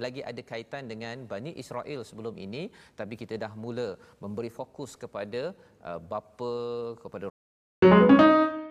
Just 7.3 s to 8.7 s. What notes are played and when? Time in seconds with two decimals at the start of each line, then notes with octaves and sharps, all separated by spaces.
7.82 F#3
7.91 G#3
8.00 B3
8.09 C#4
8.19 D#4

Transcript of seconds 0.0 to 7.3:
lagi ada kaitan dengan Bani Israel sebelum ini tapi kita dah mula memberi fokus kepada uh, bapa kepada